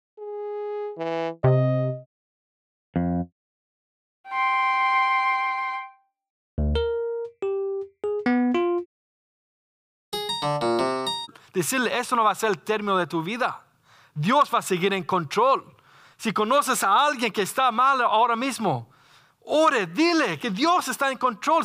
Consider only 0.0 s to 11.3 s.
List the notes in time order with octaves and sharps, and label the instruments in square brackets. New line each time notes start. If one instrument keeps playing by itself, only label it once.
[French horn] G#4
E3
[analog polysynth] C3 [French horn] D#5
[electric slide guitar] F2
[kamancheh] G5 C6
[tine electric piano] D2
A#4
G4
G#4
B3
F4
[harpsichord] G#4
A#5
D3
A#2
C3
A#5